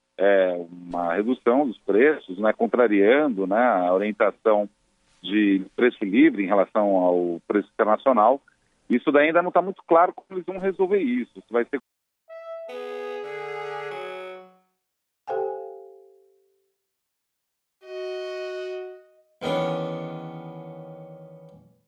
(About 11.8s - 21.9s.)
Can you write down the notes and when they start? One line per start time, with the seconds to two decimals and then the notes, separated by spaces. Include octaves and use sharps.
12.29 E5
12.69 B3 G#4
13.24 D3
13.91 F#3
15.27 G4 A4 C5 F5 G5 G#5
17.84 F#4 D#5
19.42 E2 D#3 B3 C#4 D4